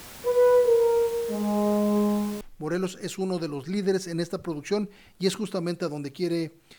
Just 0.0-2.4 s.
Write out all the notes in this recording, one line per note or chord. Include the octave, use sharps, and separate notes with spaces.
B4
A#4
G#3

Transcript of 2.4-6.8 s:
Morelos es uno de los líderes en esta producción y es justamente a donde quiere